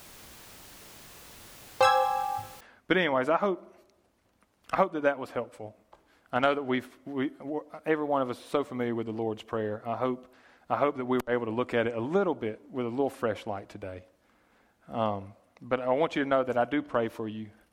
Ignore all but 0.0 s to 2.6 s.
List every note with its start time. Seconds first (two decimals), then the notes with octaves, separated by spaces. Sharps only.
1.81 C5 G5 G#5 D6 E6 G#6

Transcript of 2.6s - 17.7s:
but anyways i hope i hope that that was helpful. I know that we've we every one of us is so familiar with the lord's prayer. I hope i hope that we were able to look at it a little bit with a little fresh light today. Um, but i want you to know that i do pray for you.